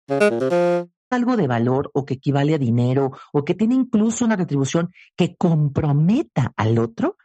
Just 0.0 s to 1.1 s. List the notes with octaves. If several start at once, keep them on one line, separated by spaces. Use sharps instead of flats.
C#3
G#3
A#2
C3
F3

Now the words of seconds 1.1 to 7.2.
algo de valor o que equivale a dinero o que tiene incluso una retribución que comprometa al otro